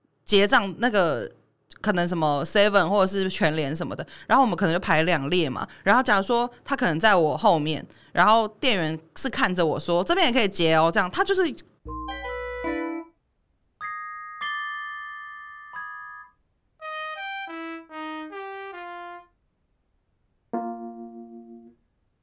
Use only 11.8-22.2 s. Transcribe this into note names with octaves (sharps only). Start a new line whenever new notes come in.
A#1 D#4 A#4 C6
C#5 G5 B6
B4 C#5 E6
D4 E4 F5
D#6 G#6 A#6 C7
D6 A6 C7 G7
B5 D#6 G#6
D#5
G5
E4
D#4
G4
F4
A#3 F4